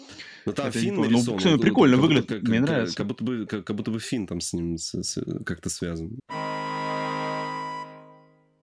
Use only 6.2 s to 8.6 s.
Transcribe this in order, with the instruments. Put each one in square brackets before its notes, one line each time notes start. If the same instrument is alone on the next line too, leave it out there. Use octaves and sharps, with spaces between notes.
[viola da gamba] D#3 G#3 C4 [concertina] B5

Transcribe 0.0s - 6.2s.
Ну там это фин нарисован. Ну, прикольно выглядит, мне нравится. Как будто бы, как будто бы фин там с ним как-то связан.